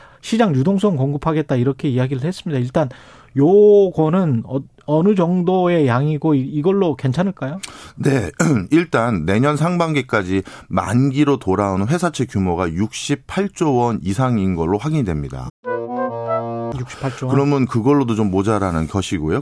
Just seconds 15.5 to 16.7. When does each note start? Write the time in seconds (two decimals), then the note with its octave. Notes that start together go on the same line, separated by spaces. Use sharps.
15.66 A#2 A#3 B4
15.87 B2 B3
15.97 C5
16.07 A#2 A#3
16.28 E5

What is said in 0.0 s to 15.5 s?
시장 유동성 공급하겠다 이렇게 이야기를 했습니다. 일단 요거는 어, 어느 정도의 양이고 이걸로 괜찮을까요? 네. 일단 내년 상반기까지 만기로 돌아오는 회사채 규모가 68조 원 이상인 걸로 확인이 됩니다.